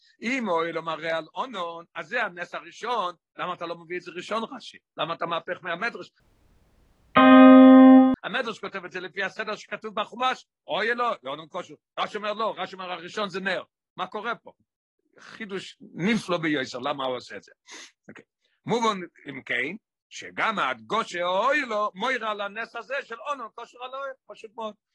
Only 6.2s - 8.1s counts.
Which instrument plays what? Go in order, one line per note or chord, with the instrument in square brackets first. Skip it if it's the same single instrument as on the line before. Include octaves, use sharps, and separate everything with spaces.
[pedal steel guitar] C4 D#5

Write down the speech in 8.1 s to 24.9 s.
המדרש כותב את זה לפי הסדר שכתוב בחומש, אוי לא, לאונון כושר. רש"י אומר לא, רש"י אומר הראשון זה נר. מה קורה פה? חידוש נפלא ביוסר, למה הוא עושה את זה? אוקיי. מובן, אם כן, שגם הדגושה אוי לו, מוירה על הנס הזה של אונון כושר על אוהל, פשוט מאוד.